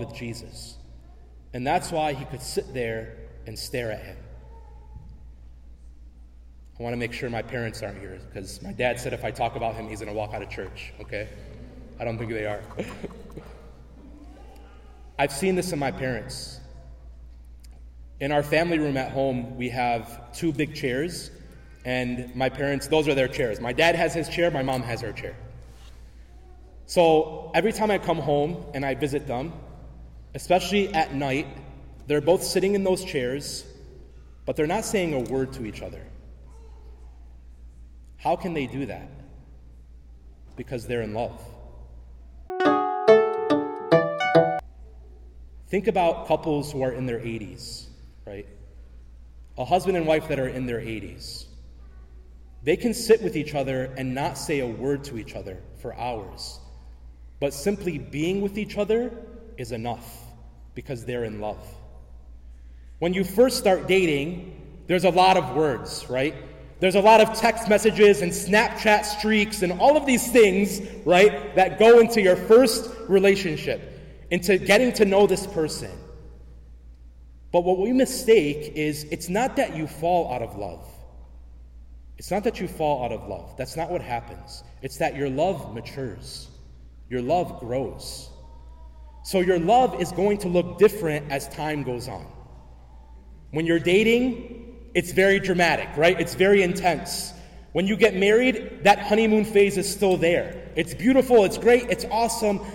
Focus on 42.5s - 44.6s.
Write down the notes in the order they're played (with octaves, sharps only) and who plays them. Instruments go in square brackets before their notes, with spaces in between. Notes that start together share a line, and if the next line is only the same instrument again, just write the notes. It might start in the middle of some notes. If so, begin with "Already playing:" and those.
Already playing: [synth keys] F#4
F#4
[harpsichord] D4 [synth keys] G#4
[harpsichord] A3 [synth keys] A4
[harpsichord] D4
[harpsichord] E3 [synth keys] D5
[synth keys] F#5
[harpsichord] E3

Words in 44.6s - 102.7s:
Think about couples who are in their 80s, right? A husband and wife that are in their 80s. They can sit with each other and not say a word to each other for hours. But simply being with each other is enough because they're in love. When you first start dating, there's a lot of words, right? There's a lot of text messages and Snapchat streaks and all of these things, right, that go into your first relationship, into getting to know this person. But what we mistake is it's not that you fall out of love. It's not that you fall out of love. That's not what happens. It's that your love matures, your love grows. So your love is going to look different as time goes on. When you're dating, it's very dramatic, right? It's very intense. When you get married, that honeymoon phase is still there. It's beautiful, it's great, it's awesome,